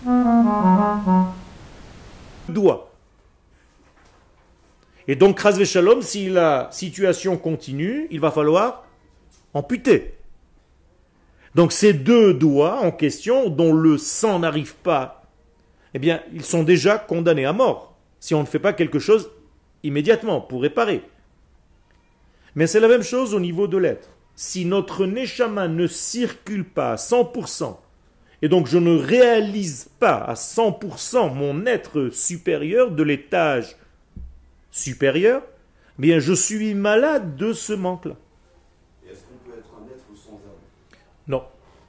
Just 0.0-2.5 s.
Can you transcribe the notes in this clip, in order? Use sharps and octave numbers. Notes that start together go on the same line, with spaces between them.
B3
A#3
G#3
F#3
G#3
F#3